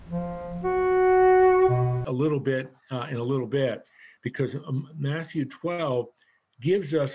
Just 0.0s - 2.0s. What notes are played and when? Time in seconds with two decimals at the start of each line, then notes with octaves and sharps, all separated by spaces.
0.08 F3
0.64 F#4
1.69 B2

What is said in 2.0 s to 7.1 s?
a little bit uh, in a little bit, because um, Matthew 12 gives us